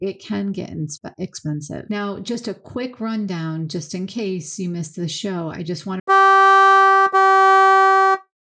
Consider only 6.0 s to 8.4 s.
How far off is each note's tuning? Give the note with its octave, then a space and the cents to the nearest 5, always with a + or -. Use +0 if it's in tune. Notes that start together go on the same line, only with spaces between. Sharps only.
G4 -15
G4 -30